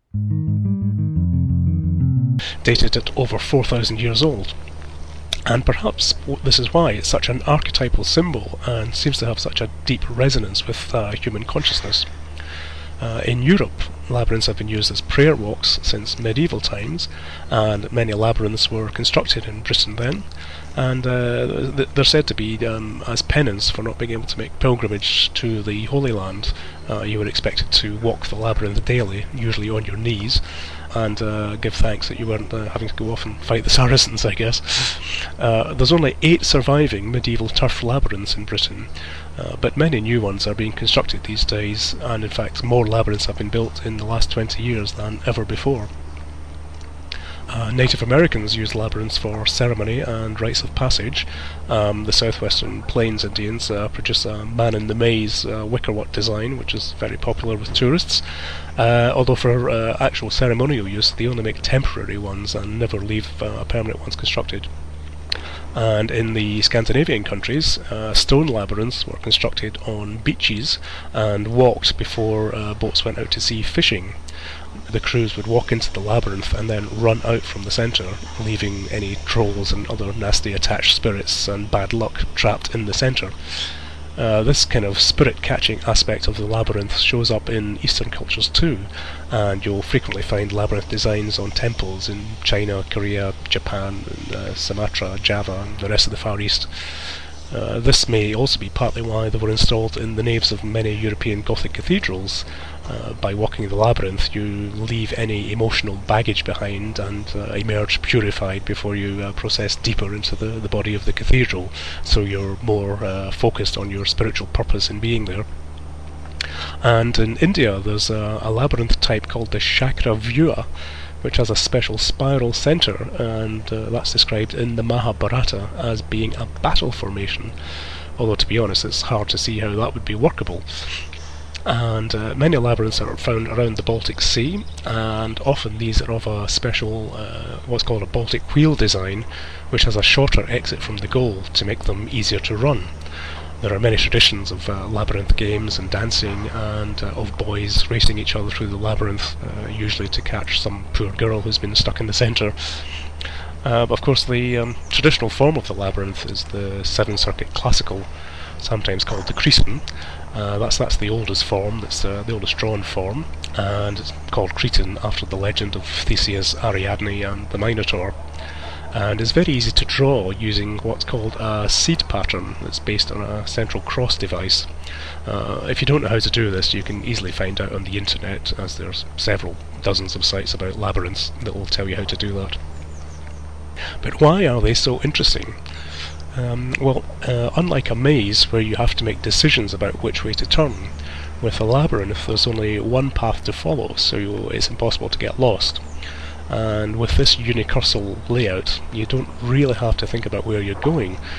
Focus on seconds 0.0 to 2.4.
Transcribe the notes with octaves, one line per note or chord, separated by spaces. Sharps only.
G#2
D#3
G#2
G3
G#2
D#3
F2
C3
F2
D#3
F2
C3
A#2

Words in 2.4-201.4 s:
dated at over 4,000 years old. And perhaps this is why it's such an archetypal symbol and seems to have such a deep resonance with uh, human consciousness. Uh, in Europe, labyrinths have been used as prayer walks since medieval times, and many labyrinths were constructed in Britain then. And uh, they're said to be um, as penance for not being able to make pilgrimage to the Holy Land. Uh, you were expected to walk the labyrinth daily, usually on your knees, and uh, give thanks that you weren't uh, having to go off and fight the Saracens, I guess. Uh, there's only eight surviving medieval turf labyrinths in Britain, uh, but many new ones are being constructed these days, and in fact more labyrinths have been built in the last 20 years than ever before. Uh, Native Americans use labyrinths for ceremony and rites of passage. Um, the southwestern plains Indians uh, produce a man in the maze uh, wickerwork design, which is very popular with tourists. Uh, although for uh, actual ceremonial use, they only make temporary ones and never leave permanent ones constructed. And in the Scandinavian countries, uh, stone labyrinths were constructed on beaches and walked before uh, boats went out to sea fishing. The crews would walk into the labyrinth and then run out from the centre, leaving any trolls and other nasty attached spirits and bad luck trapped in the centre. Uh, this kind of spirit catching aspect of the labyrinth shows up in Eastern cultures too, and you'll frequently find labyrinth designs on temples in China, Korea, Japan, uh, Sumatra, Java, and the rest of the Far East. Uh, this may also be partly why they were installed in the naves of many European Gothic cathedrals, uh, by walking the labyrinth, you leave any emotional baggage behind and uh, emerge purified before you uh, process deeper into the, the body of the cathedral. So you're more uh, focused on your spiritual purpose in being there. And in India, there's a, a labyrinth type called the Chakravyuha, which has a special spiral centre, and uh, that's described in the Mahabharata as being a battle formation although to be honest it's hard to see how that would be workable and uh, many labyrinths are found around the Baltic Sea, and often these are of a special, uh, what's called a Baltic wheel design, which has a shorter exit from the goal to make them easier to run. There are many traditions of uh, labyrinth games and dancing, and uh, of boys racing each other through the labyrinth, uh, usually to catch some poor girl who's been stuck in the centre. Uh, but of course, the um, traditional form of the labyrinth is the seven circuit classical, sometimes called the Cretan, uh, that's that's the oldest form. That's uh, the oldest drawn form, and it's called Cretan after the legend of Theseus, Ariadne, and the Minotaur. And it's very easy to draw using what's called a seed pattern that's based on a central cross device. Uh, if you don't know how to do this, you can easily find out on the internet, as there's several dozens of sites about labyrinths that will tell you how to do that. But why are they so interesting? Um, well, uh, unlike a maze where you have to make decisions about which way to turn, with a labyrinth there's only one path to follow, so it's impossible to get lost. And with this unicursal layout, you don't really have to think about where you're going,